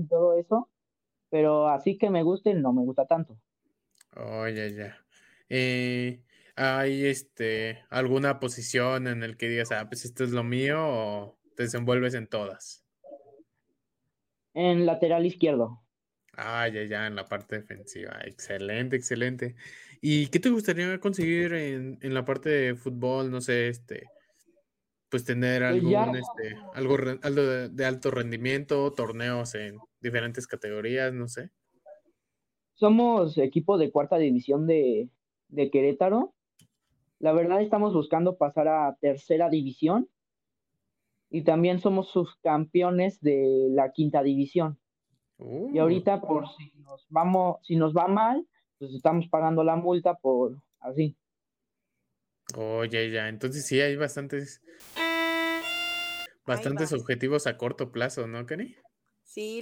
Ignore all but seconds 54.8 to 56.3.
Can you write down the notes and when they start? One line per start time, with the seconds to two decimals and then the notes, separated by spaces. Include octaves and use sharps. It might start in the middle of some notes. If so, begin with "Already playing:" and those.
54.96 E4
55.63 F5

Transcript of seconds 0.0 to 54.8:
y todo eso, pero así que me guste, no me gusta tanto. Oh, ya, ya. Eh, ¿Hay este, alguna posición en el que digas, ah, pues esto es lo mío o te desenvuelves en todas? En lateral izquierdo. Ah, ya, ya, en la parte defensiva. Excelente, excelente. ¿Y qué te gustaría conseguir en, la parte de fútbol? No sé, este, pues tener algún, este, algo, de, alto rendimiento, torneos en diferentes categorías, no sé. Somos equipo de cuarta división de, de Querétaro. La verdad estamos buscando pasar a tercera división y también somos subcampeones de la quinta división. Y uh. ahorita por si nos vamos, si nos va mal, pues estamos pagando la multa por así. Oye, ya, entonces sí hay bastantes,